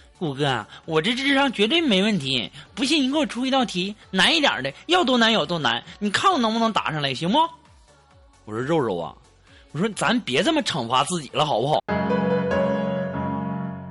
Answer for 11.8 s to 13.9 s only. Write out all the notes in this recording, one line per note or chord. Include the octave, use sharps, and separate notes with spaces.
F#2 C#3 G#3 G#4
B4
B4
F#2 C#3 G#3 C#5
F#2 C#3 G#3